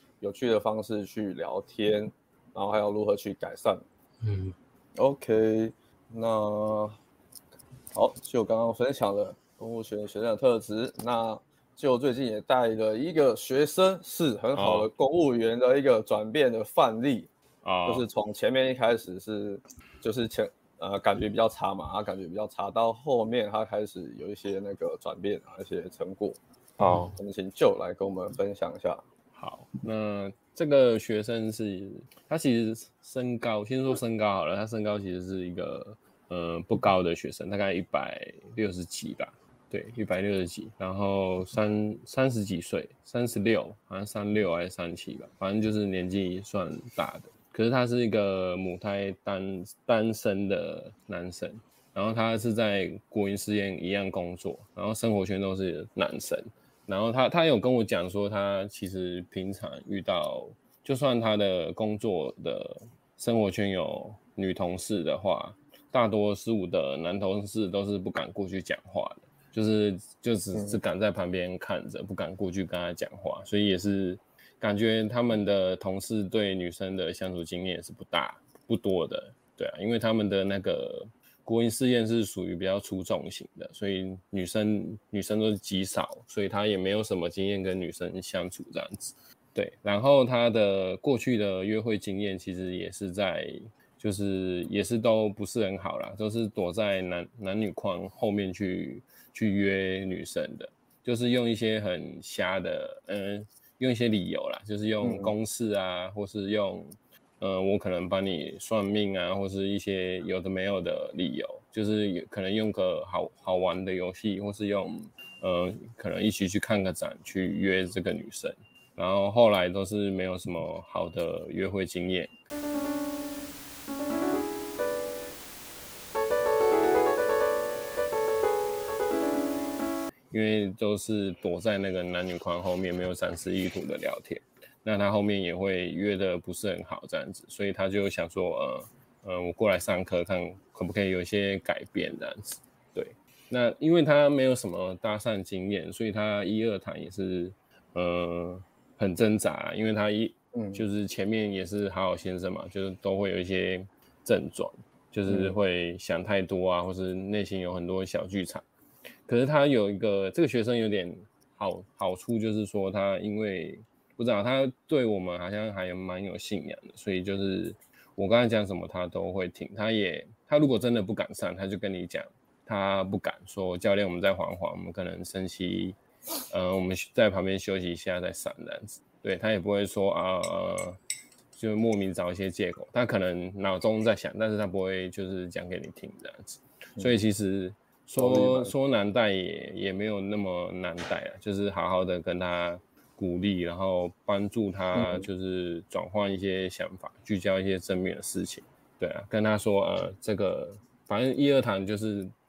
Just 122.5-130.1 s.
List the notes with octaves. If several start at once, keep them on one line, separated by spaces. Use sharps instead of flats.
D4
D4
C#4
D4
C#4
D4
C#4 E4
D4 F#4
E4 G#4
B4 D5
A4 C#5
B4 D5
A4 C#5
F#4 A4
E4 G#4
F#4 A4
G#4 B4
A4 C#5
B4 D5
A4 C#5
B4 D5
B4 D5
A4 C#5
A4 C#5
G#4 B4
A4 C#5
G#4 B4
C#4 E4
D4
C#4
C#4 E4